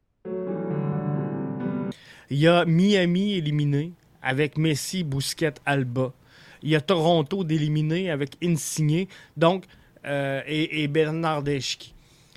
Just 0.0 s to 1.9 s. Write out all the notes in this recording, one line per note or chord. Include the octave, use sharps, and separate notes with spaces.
F#3 A3
E3 G3
D3
D3
C3 E3
G3 B3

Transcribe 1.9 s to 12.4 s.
Il y a Miami éliminé avec Messi, Bousquet, Alba. Il y a Toronto d'éliminé avec Insigné donc, euh, et, et Bernardeschi.